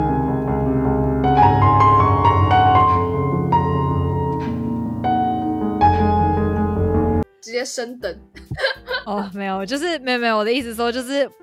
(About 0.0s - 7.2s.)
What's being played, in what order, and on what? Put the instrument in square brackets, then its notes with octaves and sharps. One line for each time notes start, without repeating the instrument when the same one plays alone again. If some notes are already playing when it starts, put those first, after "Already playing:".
Already playing: [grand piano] C#2 D#3 [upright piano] G#5
[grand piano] C3
C#2
C#2
C3
C#2
C3
[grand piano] C#3 [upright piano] F#5
[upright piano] G#5
[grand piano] G#1 [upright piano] A#5
[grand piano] G#1 [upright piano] C6
[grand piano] C#3 [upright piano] C6
[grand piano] F#2 [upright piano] C#6
[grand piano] G#1
[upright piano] A#5
[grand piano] G#1
[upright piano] F#5
[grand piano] F#2
[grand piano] F2 [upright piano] C6
[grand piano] F2
C#3
F3
[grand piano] F2 [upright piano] A#5
[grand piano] C#3
F2
F2
D#4
A#2
A#2
A#2
[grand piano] D#4 [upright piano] F#5
[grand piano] D#4
D#4
G#3
[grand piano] F1 [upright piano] G#5
[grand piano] G#3
D#3
G#3
G#3
F1
D#2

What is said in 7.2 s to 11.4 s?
直接升等。哦，没有，就是没有没有。我的意思说就是。